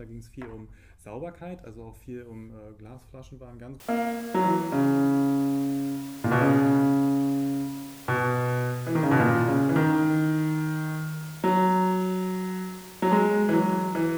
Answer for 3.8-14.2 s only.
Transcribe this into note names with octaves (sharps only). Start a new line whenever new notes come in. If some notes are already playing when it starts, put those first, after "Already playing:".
A#3
F#3
E3
C#3
A#2
B2
C#3
B2
E3
D#3
C#3
B2
A#2
C#3
E3
D#3
F#3
F#3
G#3
E3
F#3
E3